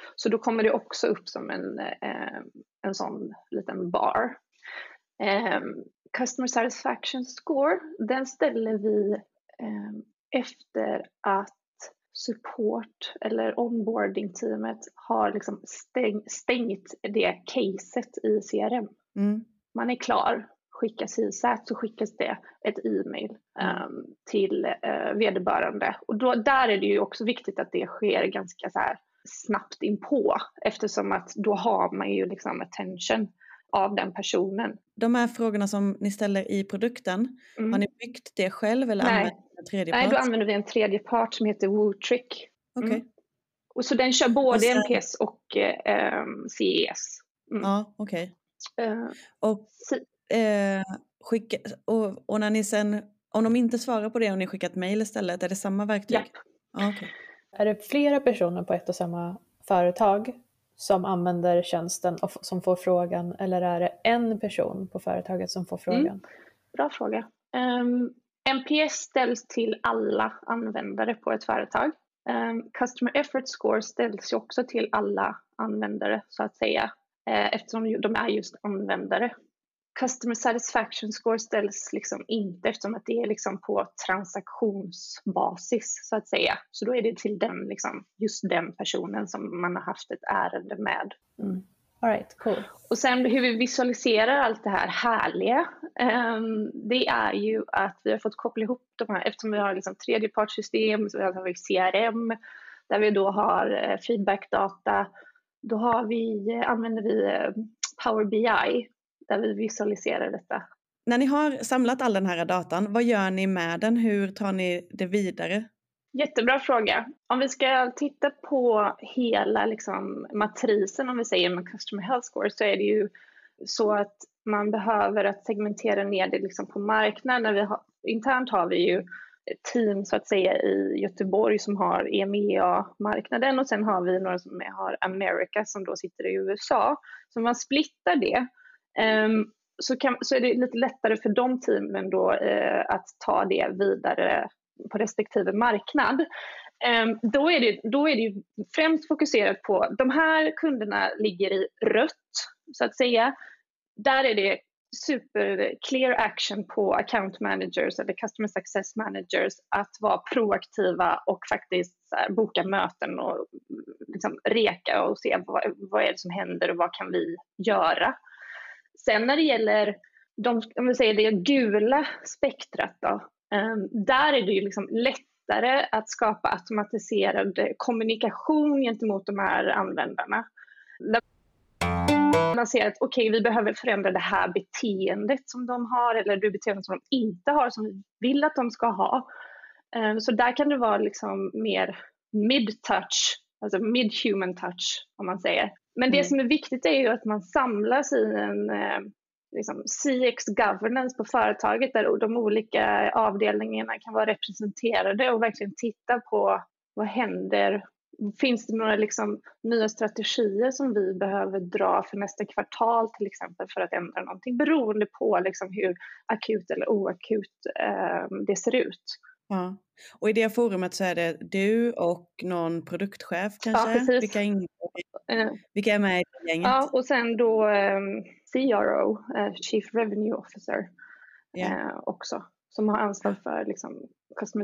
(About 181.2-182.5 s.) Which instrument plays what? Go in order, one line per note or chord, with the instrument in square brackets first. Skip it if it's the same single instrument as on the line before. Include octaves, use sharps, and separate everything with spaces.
[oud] F2
D4
E3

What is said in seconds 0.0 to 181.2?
Så då kommer det också upp som en, eh, en sån liten bar. Eh, customer satisfaction score, den ställer vi eh, efter att support eller onboarding-teamet har liksom stäng, stängt det caset i CRM. Mm. Man är klar, skickas CSAT så skickas det ett e-mail um, till uh, vederbörande. Och då, där är det ju också viktigt att det sker ganska så här snabbt inpå eftersom att då har man ju liksom attention av den personen. De här frågorna som ni ställer i produkten, mm. har ni byggt det själv eller Nej. använder ni en tredje part? Nej, då använder vi en tredje part som heter WooTrick. Okay. Mm. Och så den kör både sen... NPS och eh, CES. Mm. Ja, okej. Okay. Uh, och, eh, skicka, och, och, när ni sen, om de inte svarar på det och ni skickat mail istället, är det samma verktyg? Ja. Ah, okay. Är det flera personer på ett och samma företag som använder tjänsten och som får frågan eller är det en person på företaget som får frågan? Mm. Bra fråga. Um, NPS ställs till alla användare på ett företag. Um, customer effort score ställs ju också till alla användare så att säga uh, eftersom de är just användare customer satisfaction score ställs liksom inte eftersom att det är liksom på transaktionsbasis så att säga. Så då är det till den, liksom, just den personen som man har haft ett ärende med. Mm. All right, cool. Och sen hur vi visualiserar allt det här härliga, um, det är ju att vi har fått koppla ihop de här, eftersom vi har liksom tredjepartssystem, så har vi CRM, där vi då har uh, feedbackdata, då har vi, uh, använder vi uh, Power BI där vi visualiserar detta. När ni har samlat all den här datan, vad gör ni med den? Hur tar ni det vidare? Jättebra fråga. Om vi ska titta på hela liksom, matrisen, om vi säger med Customer Health Score, så är det ju så att man behöver att segmentera ner det liksom på marknaden. Vi har, internt har vi ju team så att säga i Göteborg som har EMEA-marknaden och sen har vi några som har America som då sitter i USA. Så man splittar det Ehm, så, kan, så är det lite lättare för de teamen då eh, att ta det vidare på respektive marknad. Ehm, då, är det, då är det främst fokuserat på de här kunderna ligger i rött så att säga. Där är det super clear action på account managers eller customer success managers att vara proaktiva och faktiskt här, boka möten och liksom reka och se vad, vad är det som händer och vad kan vi göra. Sen när det gäller de, om vi säger det gula spektrat då, um, där är det ju liksom lättare att skapa automatiserad kommunikation gentemot de här användarna. Där